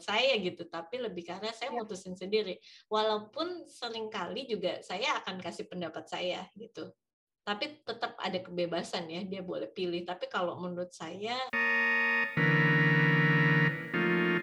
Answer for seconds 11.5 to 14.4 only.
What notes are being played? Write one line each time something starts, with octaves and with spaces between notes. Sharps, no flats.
A#3 C#5 A5 A#5 D#6
D3 E3 A#3 C#4 A#4 B4
F3 A3 A#3 C#4 D#4 F4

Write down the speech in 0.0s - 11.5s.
saya gitu, tapi lebih karena saya ya. mutusin sendiri. Walaupun sering kali juga saya akan kasih pendapat saya gitu. Tapi tetap ada kebebasan ya, dia boleh pilih. Tapi kalau menurut saya